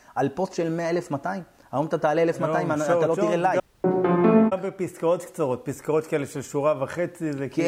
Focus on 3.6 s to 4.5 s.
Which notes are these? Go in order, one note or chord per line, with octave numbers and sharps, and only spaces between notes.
F#3
F3
A3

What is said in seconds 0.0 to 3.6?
על פוסט של 100, 1,200. היום אתה תעלה 1,200, היום, אתה לא תראה לייק.